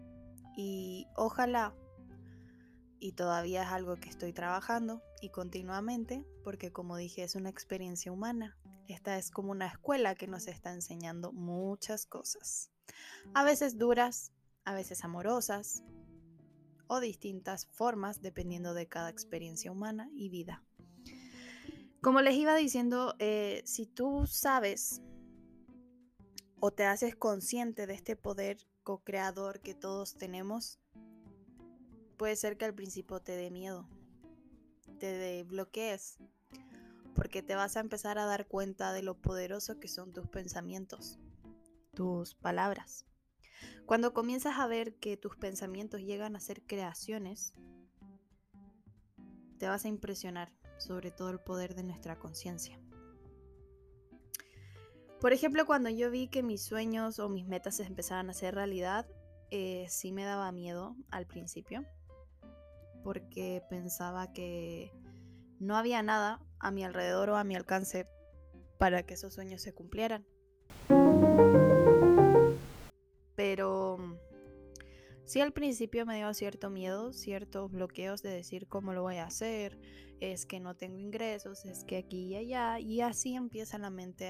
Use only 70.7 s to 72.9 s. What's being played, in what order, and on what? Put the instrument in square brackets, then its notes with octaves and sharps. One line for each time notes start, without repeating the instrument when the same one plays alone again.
[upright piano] F3 C#4
D#4
G2
D#4
G2
A#4
D#3 C5
C5
F2
A#4
F2
F4
C#3 G4
A#4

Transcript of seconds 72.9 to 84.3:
Pero sí al principio me dio cierto miedo, ciertos bloqueos de decir cómo lo voy a hacer, es que no tengo ingresos, es que aquí y allá, y así empieza la mente